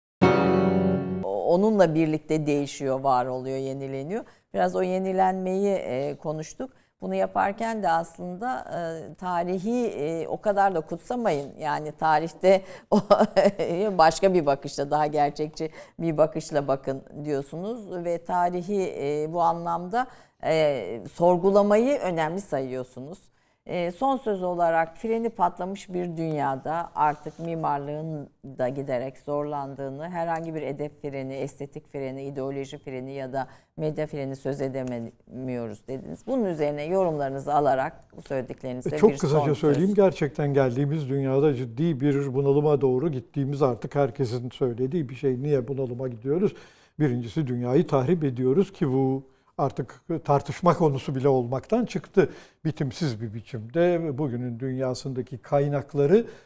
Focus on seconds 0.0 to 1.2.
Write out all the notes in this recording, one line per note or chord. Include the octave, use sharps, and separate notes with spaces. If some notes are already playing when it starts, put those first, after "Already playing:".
F#2 C#3 E3 G3 F#4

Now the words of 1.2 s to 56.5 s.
onunla birlikte değişiyor, var oluyor, yenileniyor. Biraz o yenilenmeyi e, konuştuk. Bunu yaparken de aslında e, tarihi e, o kadar da kutsamayın. Yani tarihte başka bir bakışla daha gerçekçi bir bakışla bakın diyorsunuz ve tarihi bu anlamda sorgulamayı önemli sayıyorsunuz. E, son söz olarak freni patlamış bir dünyada artık mimarlığın da giderek zorlandığını, herhangi bir edep freni, estetik freni, ideoloji freni ya da medya freni söz edemiyoruz dediniz. Bunun üzerine yorumlarınızı alarak bu söylediklerinizde e, Çok bir kısaca son söyleyeyim. söz. Gerçekten geldiğimiz dünyada ciddi bir bunalıma doğru gittiğimiz artık herkesin söylediği bir şey. Niye bunalıma gidiyoruz? Birincisi dünyayı tahrip ediyoruz ki bu artık tartışma konusu bile olmaktan çıktı. Bitimsiz bir biçimde bugünün dünyasındaki kaynakları